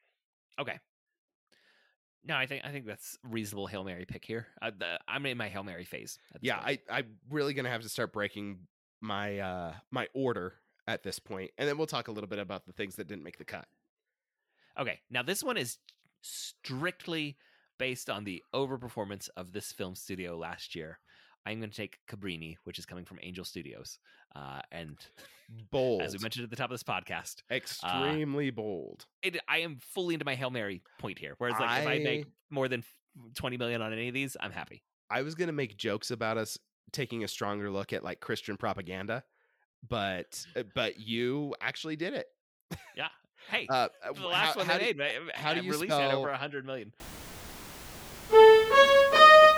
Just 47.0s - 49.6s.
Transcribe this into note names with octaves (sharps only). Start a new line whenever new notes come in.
A4
C#5
D#5